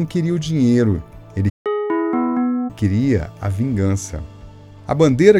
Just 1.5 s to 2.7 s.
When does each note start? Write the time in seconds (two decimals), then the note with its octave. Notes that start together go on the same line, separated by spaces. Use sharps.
1.66 G#4
1.90 E4
2.13 B3
2.36 B3